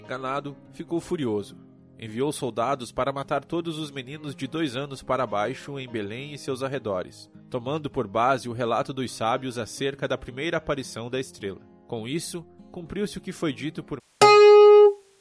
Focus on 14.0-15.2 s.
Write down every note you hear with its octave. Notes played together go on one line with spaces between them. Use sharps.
G#4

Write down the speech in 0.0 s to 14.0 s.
enganado, ficou furioso. Enviou soldados para matar todos os meninos de dois anos para baixo em Belém e seus arredores, tomando por base o relato dos sábios acerca da primeira aparição da estrela. Com isso, cumpriu-se o que foi dito por